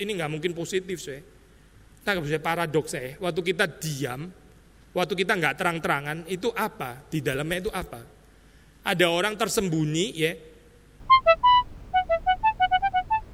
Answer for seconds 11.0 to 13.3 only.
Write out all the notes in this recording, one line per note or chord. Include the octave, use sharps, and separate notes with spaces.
C6
E5
B5
F#5
E5
F#5
A5
F#5
F#5
G5
F#5
A5